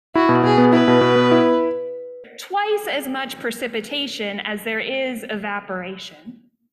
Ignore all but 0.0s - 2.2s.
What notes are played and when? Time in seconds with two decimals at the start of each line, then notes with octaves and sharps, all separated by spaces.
0.15 E4 F#4
0.29 B2
0.43 B2 G#4
0.58 B3
0.73 E4 B4
0.88 B2
1.01 B2
1.16 B3
1.31 E4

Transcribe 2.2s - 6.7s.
twice as much precipitation as there is evaporation.